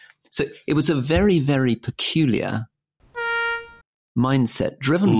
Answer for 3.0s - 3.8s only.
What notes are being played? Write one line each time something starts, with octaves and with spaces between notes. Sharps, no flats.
A#4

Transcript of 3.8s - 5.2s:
mindset driven mm.